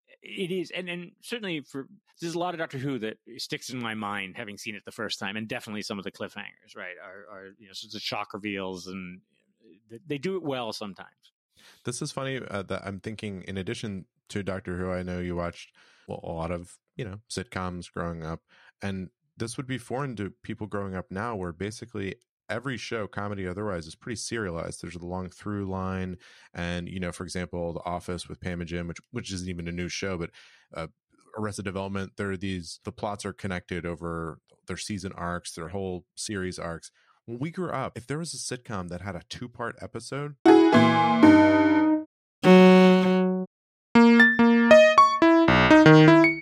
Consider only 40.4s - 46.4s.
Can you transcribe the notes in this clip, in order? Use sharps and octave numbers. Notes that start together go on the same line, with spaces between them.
E4 F#4 G#4
A#2 E3 G#5
G2 D#4
F#3
A#3
A6
A#3
D#5
C#6
E4
B1
D#4
D#3
E4
C#7